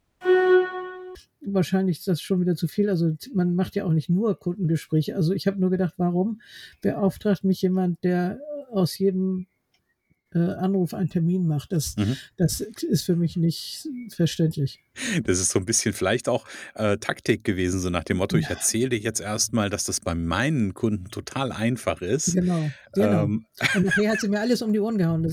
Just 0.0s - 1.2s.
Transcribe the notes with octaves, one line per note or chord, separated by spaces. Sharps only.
F#4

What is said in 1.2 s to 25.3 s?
wahrscheinlich ist das schon wieder zu viel. Also man macht ja auch nicht nur Kundengespräche. Also ich habe nur gedacht, warum beauftragt mich jemand, der aus jedem äh, Anruf einen Termin macht? Das, Mhm. das ist für mich nicht verständlich. Das ist so ein bisschen vielleicht auch äh, Taktik gewesen, so nach dem Motto, ich erzähle dir jetzt erstmal, dass das bei meinen Kunden total einfach ist. Genau. genau. Ähm, Und nachher hat sie mir alles um die Ohren gehauen.